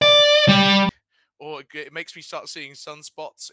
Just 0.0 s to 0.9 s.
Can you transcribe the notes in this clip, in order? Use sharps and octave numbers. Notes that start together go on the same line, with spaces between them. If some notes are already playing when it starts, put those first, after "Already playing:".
D5
G3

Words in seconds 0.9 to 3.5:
or it, makes me start seeing sunspots.